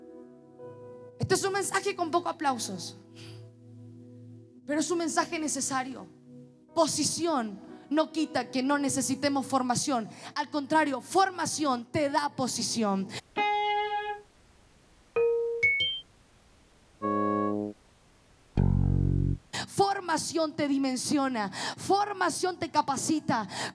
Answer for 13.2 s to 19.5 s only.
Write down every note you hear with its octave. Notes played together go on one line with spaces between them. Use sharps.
G#4
A#4
C#7
G7
G#2 C#5
F#1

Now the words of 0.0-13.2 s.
Este es un mensaje con pocos aplausos, pero es un mensaje necesario. Posición no quita que no necesitemos formación. Al contrario, formación te da posición.